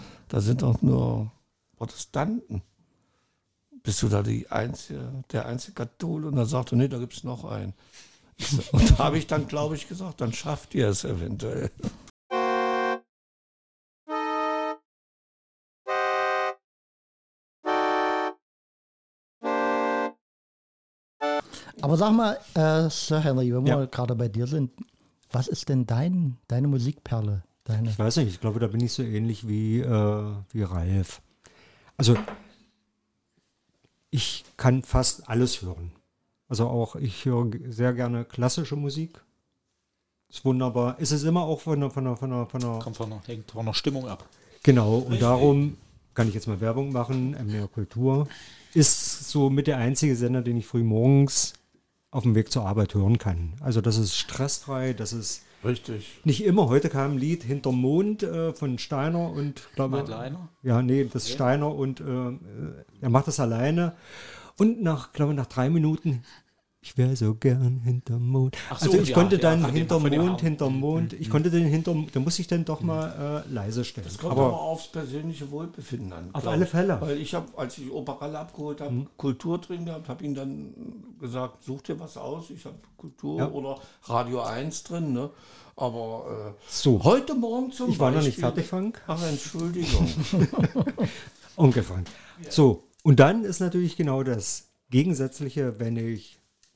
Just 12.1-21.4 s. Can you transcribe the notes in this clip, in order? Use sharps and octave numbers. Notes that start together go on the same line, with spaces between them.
A#3 F#4 C5 G5
D#4 A4 D#5
G4 C5 D#5 F#5
D#4 F#4 A4 D5 G5
A#3 D4 G4 C5
D4 A4 D5 F#5 A5